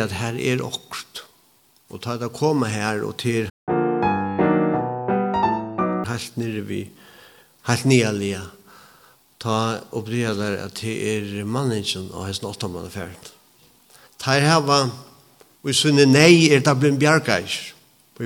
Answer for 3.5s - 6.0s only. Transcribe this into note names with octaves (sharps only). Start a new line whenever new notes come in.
D3 F3 A#3
G2 G#5
D#3 F#3 A#3 D4
B2
G3 B3
A#5
A2 A5
F#3 B3 D#4 D6